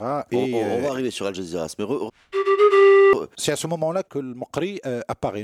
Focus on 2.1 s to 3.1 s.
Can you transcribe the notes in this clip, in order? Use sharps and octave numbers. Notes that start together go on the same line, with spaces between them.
G4
G4
G#4
G4